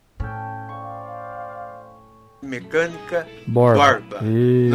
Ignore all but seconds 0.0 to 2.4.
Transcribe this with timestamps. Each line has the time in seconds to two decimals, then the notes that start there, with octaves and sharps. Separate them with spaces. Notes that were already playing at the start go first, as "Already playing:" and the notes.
0.20 A2 C#4 A4 G5
0.69 C5 D5 F5 C#6